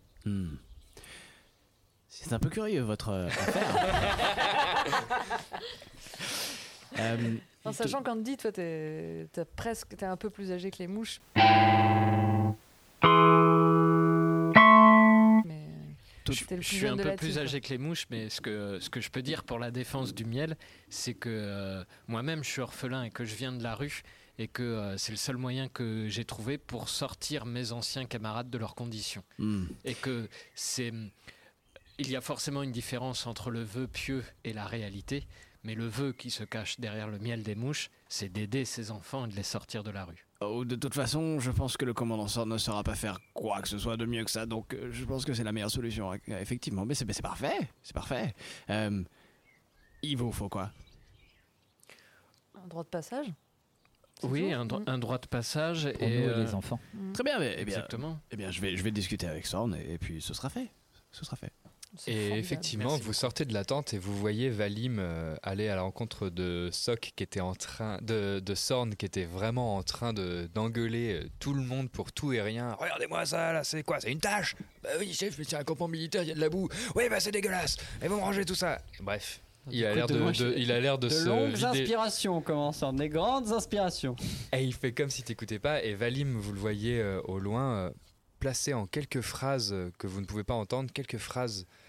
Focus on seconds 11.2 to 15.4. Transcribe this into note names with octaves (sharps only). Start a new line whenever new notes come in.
G#2 E4 G5
E3 G#4 C6
A3 E5 C6 C#6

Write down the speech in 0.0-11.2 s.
Hmm. C'est un peu curieux votre euh, affaire. Euh, En sachant qu'Andy, toi, t'es presque, t'es un peu plus âgé que les mouches,